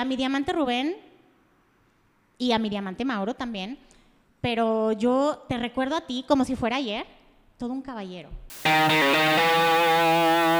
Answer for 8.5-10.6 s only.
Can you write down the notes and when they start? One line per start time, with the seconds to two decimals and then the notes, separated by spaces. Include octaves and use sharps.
8.66 D#3
8.89 D#3
9.02 C#3
9.13 D#3
9.37 E3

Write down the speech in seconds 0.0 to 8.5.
a mi diamante Rubén y a mi diamante Mauro también, pero yo te recuerdo a ti como si fuera ayer, todo un caballero.